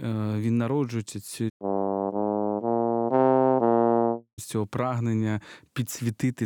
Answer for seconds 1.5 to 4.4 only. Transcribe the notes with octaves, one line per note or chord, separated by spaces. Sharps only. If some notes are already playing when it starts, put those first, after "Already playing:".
G2
G#2
A#2
C3
A#2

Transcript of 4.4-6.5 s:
з цього прагнення підсвітити